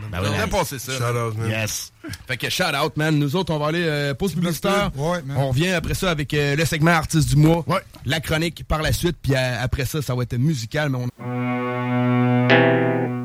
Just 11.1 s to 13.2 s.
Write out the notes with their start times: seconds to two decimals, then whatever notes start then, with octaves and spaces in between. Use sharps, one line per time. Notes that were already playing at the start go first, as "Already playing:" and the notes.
11.21 B2
12.50 C3 E3